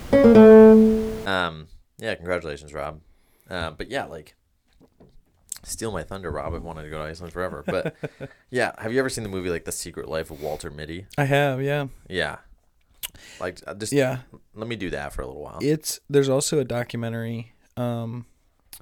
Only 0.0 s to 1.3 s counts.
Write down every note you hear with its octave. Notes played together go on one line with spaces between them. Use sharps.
C#4
A#3
A3